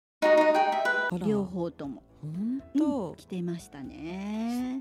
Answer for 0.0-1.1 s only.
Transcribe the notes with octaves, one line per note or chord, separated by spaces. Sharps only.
D#4 F#4 D#5
D#4 D#5
G#4 G5
E5
B4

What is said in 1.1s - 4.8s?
両方とも。本当、うん、着てましたね。